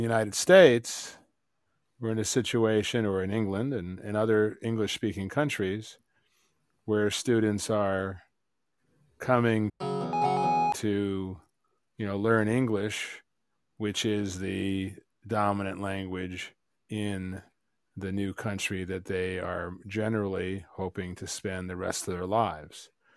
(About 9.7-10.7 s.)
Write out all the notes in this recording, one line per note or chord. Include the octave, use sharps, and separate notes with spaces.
C#3 F#3
E2
G#5
C#3 F#3 F#5
G#5
E2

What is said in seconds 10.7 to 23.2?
to, you know, learn English, which is the dominant language in the new country that they are generally hoping to spend the rest of their lives.